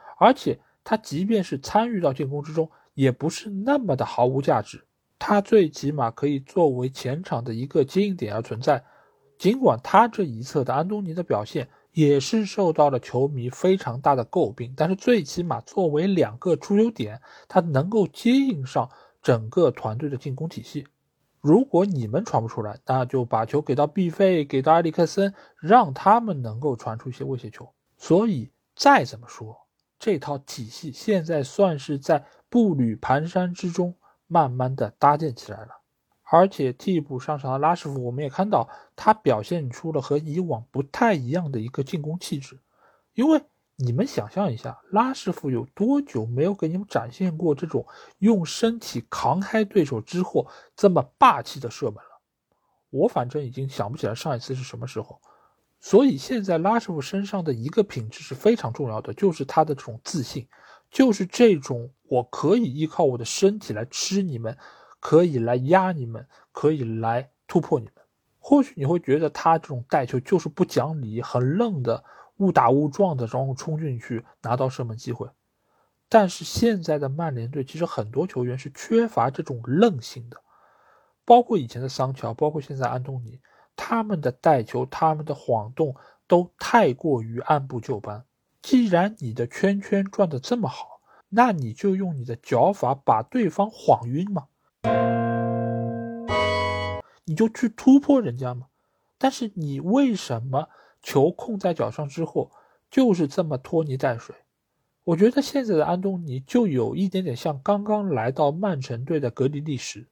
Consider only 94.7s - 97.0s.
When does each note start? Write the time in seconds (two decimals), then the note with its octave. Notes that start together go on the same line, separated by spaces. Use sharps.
94.84 A#2 A#3 C5 E5
96.29 F#2 G#4 B4 D#5 B5 C#6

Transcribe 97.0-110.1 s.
你就去突破人家嘛。但是你为什么球控在脚上之后就是这么拖泥带水？我觉得现在的安东尼就有一点点像刚刚来到曼城队的格里利什，